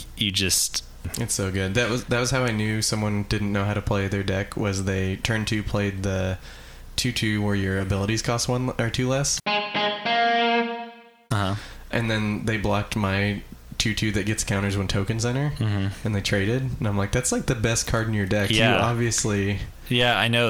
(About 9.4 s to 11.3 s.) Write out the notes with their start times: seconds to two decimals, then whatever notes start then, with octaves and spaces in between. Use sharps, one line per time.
9.47 G#3
9.76 G#3
10.06 A#3